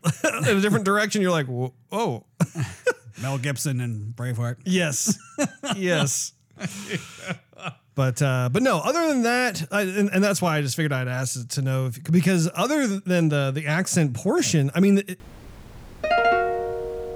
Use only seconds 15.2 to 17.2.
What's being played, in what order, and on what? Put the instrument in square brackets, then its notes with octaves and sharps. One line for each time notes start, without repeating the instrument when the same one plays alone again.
[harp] D#5
F5
A#4
F5
F#4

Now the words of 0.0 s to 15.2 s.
in a different direction. You're like, oh, Mel Gibson and Braveheart. yes, yes. But uh, but no, other than that, I, and, and that's why I just figured I'd ask to know if, because other than the the accent portion, I mean, it,